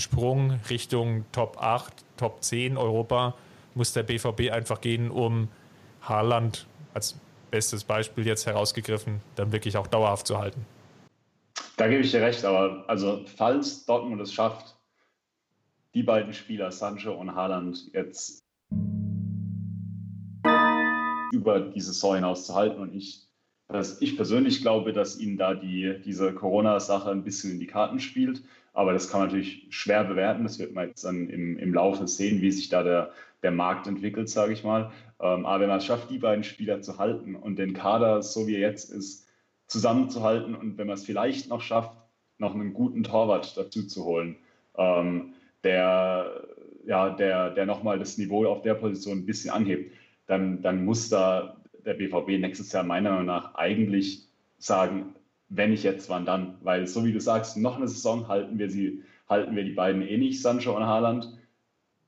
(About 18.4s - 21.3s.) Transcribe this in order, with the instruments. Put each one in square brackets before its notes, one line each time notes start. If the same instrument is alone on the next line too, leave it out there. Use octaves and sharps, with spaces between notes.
[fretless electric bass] G#2 F3 G#3
[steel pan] A#3 D#4 [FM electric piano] B5 D#6 A6